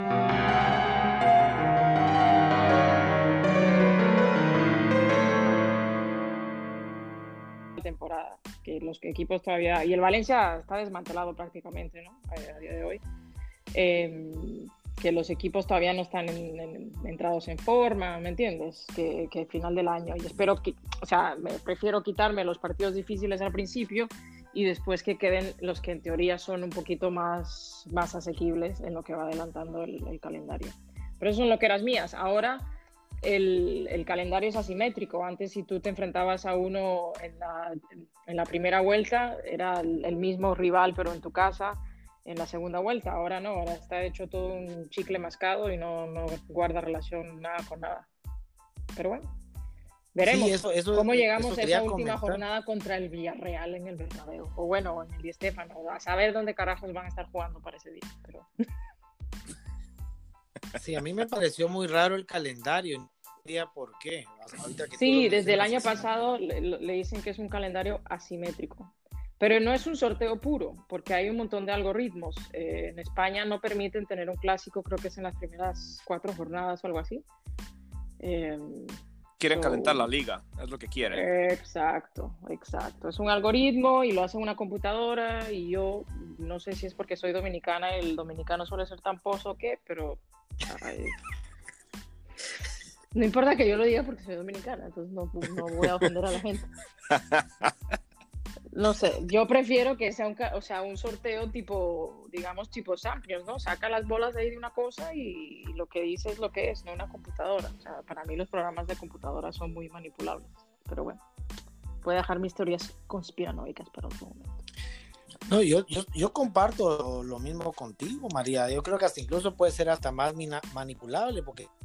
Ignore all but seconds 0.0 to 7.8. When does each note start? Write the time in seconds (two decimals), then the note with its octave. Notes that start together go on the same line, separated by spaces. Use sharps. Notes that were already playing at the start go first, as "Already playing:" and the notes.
Already playing: G3 F5
0.10 B2
0.29 C#2
0.48 G#3 F#5
0.61 G5
0.66 C#2
0.72 F#5
0.85 G#3
1.04 G#3
1.21 B2 F5
1.40 C#2
1.58 D#3
1.77 D#3
1.96 G2 F#5
2.07 G5
2.15 G2 F#5
2.20 F5
2.32 D#3
2.51 G2 D#5
2.69 D#3 C#5
2.87 G2
3.06 D#3
3.25 D#3
3.43 F#3 D5
3.55 C#5
3.62 F#3
3.68 C5
3.80 F#3 B4
3.99 A3 A#4
4.17 A3 B4
4.36 D#3
4.54 A2
4.73 A2
4.91 A2 C5
5.09 A3 C#5
5.29 A3
5.46 A2